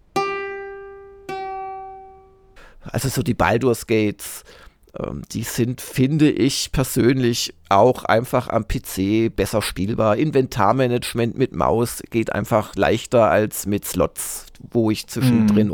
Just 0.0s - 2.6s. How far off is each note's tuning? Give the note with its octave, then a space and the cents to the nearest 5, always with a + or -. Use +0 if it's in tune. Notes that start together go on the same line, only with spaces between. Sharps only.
G4 +15
G4 -35